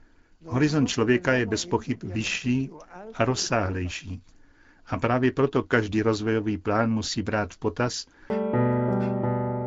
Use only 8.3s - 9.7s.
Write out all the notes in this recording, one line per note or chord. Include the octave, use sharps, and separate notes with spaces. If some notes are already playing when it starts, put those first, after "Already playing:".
Already playing: G3 A3
B2
G3
B2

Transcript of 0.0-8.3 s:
Horizont člověka je bez pochyb vyšší a rozsáhlejší. A právě proto každý rozvojový plán musí brát v potaz